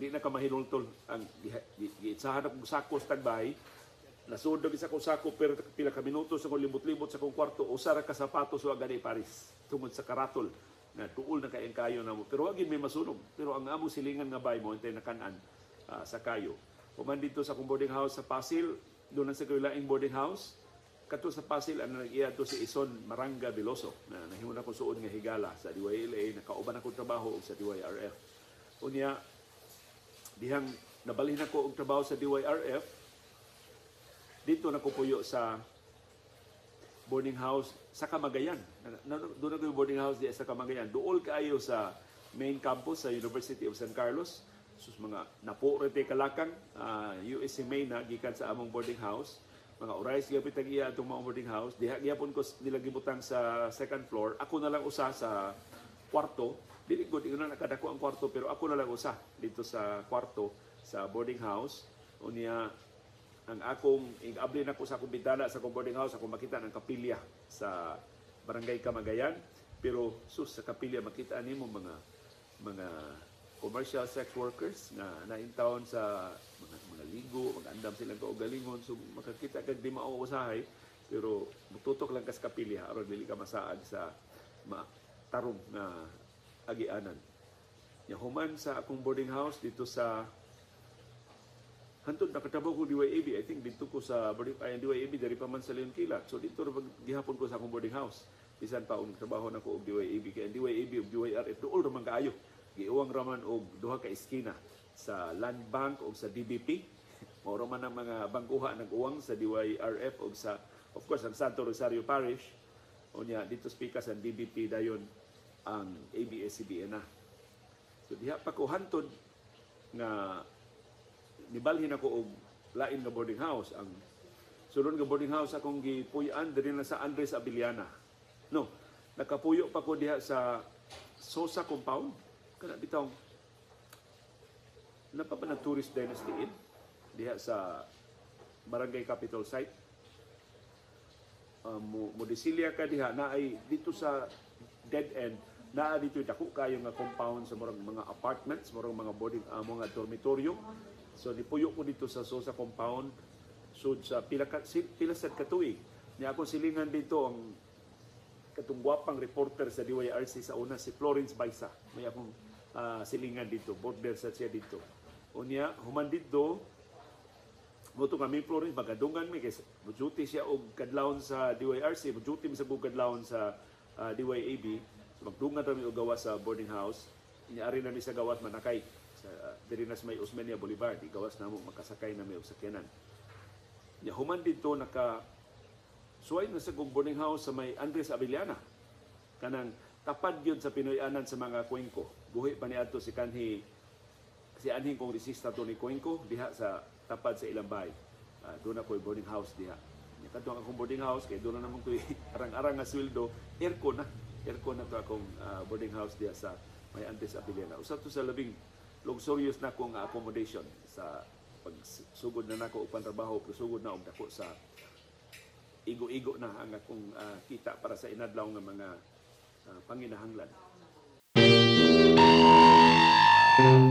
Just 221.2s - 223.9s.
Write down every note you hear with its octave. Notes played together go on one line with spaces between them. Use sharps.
A#2 G4
E2
A5 A#5
C3